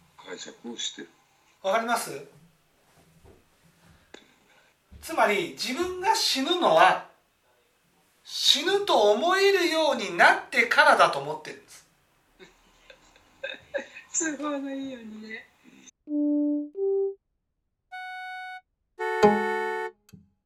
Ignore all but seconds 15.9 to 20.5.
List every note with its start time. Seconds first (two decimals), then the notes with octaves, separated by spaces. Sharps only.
16.10 D4
16.77 G4
17.92 F#5
18.99 F#4 A4
19.23 G#3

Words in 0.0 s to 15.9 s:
解釈をしてるわかります？つまり自分が死ぬのは死ぬと思えるようになってからだと思ってるんです。都合のいいようにね。